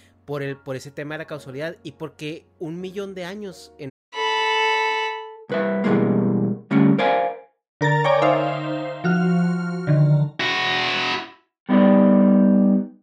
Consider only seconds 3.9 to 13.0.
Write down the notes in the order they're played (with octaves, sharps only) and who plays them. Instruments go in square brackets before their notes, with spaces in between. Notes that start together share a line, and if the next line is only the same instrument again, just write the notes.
[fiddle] A4 B5
[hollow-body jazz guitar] C2 B4 E5
B2 E3 F3 G3 G#3 A#3
D3 G3 A3 C#4
A#4 C5 D5 F5 G#5
[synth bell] D3 A#4 A#5 A6
C#5 D5 G5 G#5 A#5 D6
D#4 C5 E5 F5
F3 F#4 F6
D3 D#3
[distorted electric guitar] E4 F#4
[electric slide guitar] G3 B3 D4 D#4 G4 D5